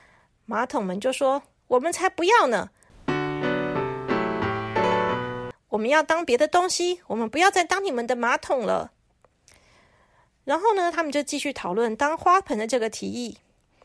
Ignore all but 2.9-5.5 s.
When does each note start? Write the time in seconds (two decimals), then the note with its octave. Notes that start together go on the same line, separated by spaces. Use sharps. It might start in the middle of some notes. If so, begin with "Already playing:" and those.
3.08 D3 F#4
3.41 F#3 B3 D4
3.75 C3 A4
4.08 F#3 A3 E4 G4
4.42 A2 G4
4.76 F#3 A3 D4 A4
4.84 B4
4.91 A4
5.09 B2 B4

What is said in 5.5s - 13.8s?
我们要当别的东西，我们不要再当你们的马桶了。”然后呢，他们就继续讨论当花盆的这个提议。